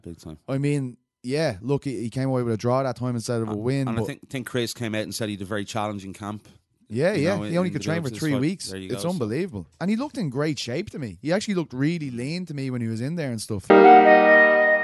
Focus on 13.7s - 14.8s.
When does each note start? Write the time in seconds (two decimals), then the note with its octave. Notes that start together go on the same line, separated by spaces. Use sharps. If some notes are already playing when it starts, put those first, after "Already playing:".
Already playing: G3 A#3 D#4 G4
13.84 F#5
14.05 D#5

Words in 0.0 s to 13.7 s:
big time. I mean, yeah, look, he, he came away with a draw that time instead of a win. And but I think think Chris came out and said he had a very challenging camp. Yeah, you yeah, know, he only could train for three fight. weeks. It's unbelievable, and he looked in great shape to me. He actually looked really lean to me when he was in there and stuff.